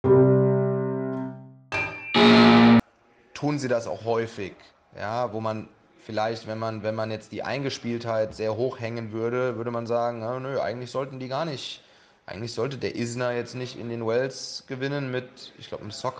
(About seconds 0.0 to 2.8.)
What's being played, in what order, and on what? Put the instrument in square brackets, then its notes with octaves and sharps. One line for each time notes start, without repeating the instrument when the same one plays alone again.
[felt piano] C3 G3
D7 E7
[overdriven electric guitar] A#2 G#4